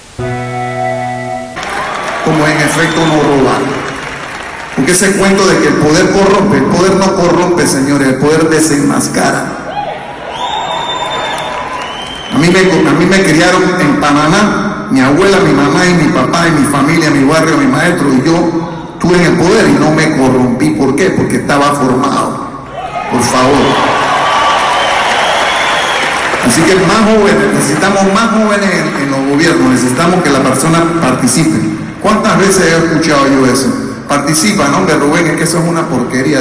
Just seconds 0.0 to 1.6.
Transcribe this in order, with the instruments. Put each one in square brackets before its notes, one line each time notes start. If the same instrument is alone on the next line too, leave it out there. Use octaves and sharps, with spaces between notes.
[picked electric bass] B2 [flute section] E5 F#5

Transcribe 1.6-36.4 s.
como en efecto no robar. Porque ese cuento de que el poder corrompe, el poder no corrompe, señores, el poder desenmascara. A mí, me, criaron en Panamá, mi abuela, mi mamá y mi papá y mi familia, mi barrio, mi maestro y yo estuve en el poder y no me corrompí. ¿Por qué? Porque estaba formado. Por favor. Así que más jóvenes, necesitamos más jóvenes en, los gobiernos, necesitamos que la persona participe. ¿Cuántas veces he escuchado yo eso? Participa, ¿no? De Rubén, es que eso es una porquería.